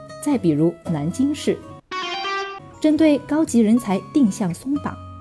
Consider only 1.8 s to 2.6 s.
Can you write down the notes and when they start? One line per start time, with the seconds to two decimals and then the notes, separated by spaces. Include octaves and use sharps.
1.92 F#4
2.03 F4
2.14 G5
2.24 G4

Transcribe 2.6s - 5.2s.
针对高级人才定向松绑，